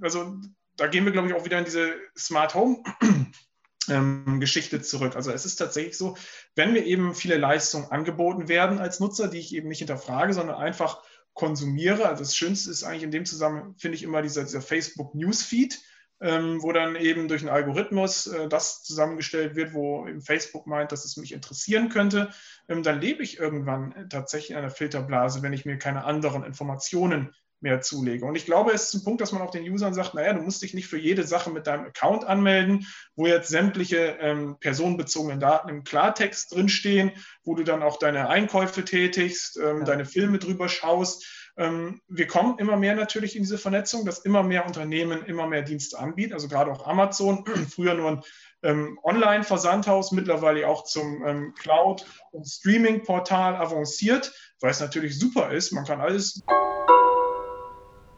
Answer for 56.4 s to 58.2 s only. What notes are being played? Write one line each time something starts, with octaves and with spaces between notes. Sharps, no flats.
G4 D5 F#5 G#5
G4 B4 C5 B5 E6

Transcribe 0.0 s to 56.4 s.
also da gehen wir, glaube ich, auch wieder in diese Smart Home. Ähm, Geschichte zurück. Also es ist tatsächlich so, wenn mir eben viele Leistungen angeboten werden als Nutzer, die ich eben nicht hinterfrage, sondern einfach konsumiere. Also das Schönste ist eigentlich in dem Zusammenhang, finde ich immer dieser, dieser Facebook Newsfeed, ähm, wo dann eben durch einen Algorithmus äh, das zusammengestellt wird, wo eben Facebook meint, dass es mich interessieren könnte. Ähm, dann lebe ich irgendwann tatsächlich in einer Filterblase, wenn ich mir keine anderen Informationen mehr zulege. Und ich glaube, es ist ein Punkt, dass man auch den Usern sagt, naja, du musst dich nicht für jede Sache mit deinem Account anmelden, wo jetzt sämtliche ähm, personenbezogenen Daten im Klartext drinstehen, wo du dann auch deine Einkäufe tätigst, ähm, ja. deine Filme drüber schaust. Ähm, wir kommen immer mehr natürlich in diese Vernetzung, dass immer mehr Unternehmen immer mehr Dienste anbieten, also gerade auch Amazon, früher nur ein ähm, Online-Versandhaus, mittlerweile auch zum ähm, Cloud- und Streaming-Portal avanciert weil es natürlich super ist. Man kann alles